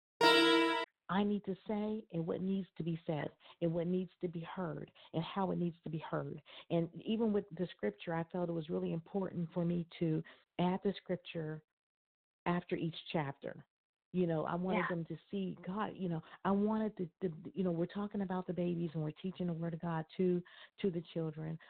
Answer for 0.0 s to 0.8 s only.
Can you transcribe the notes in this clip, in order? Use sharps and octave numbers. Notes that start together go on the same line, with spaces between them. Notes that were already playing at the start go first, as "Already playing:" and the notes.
E4 A#4